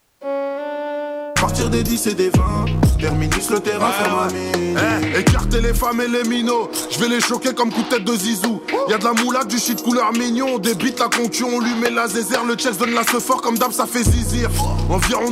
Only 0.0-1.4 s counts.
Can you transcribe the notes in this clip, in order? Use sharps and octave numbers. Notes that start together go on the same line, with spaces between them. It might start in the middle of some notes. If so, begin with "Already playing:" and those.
C#4
D4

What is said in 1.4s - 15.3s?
partir des 10 et des 20. Terminus le terrain, ma mine. Eh, écartez les femmes et les minots. Je vais les choquer comme coup de tête de zizou. Y'a de la moulade, du shit couleur mignon. On débite la concu, on lui met la zézère. Le chest donne la ce fort comme d'hab, ça fait zizir. Environ